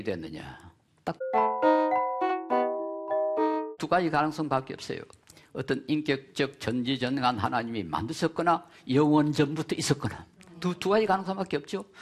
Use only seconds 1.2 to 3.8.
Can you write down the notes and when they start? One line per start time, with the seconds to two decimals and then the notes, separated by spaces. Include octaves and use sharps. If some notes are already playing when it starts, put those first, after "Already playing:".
Already playing: C5
1.33 A3 F#5
1.38 B5
1.62 D#4 C5
1.91 F#5 B5
2.21 E4 F#4
2.50 B3 G4 D#5 G5 B5
2.79 E4
3.08 G4 D#5 G5 B5
3.37 D#4 A4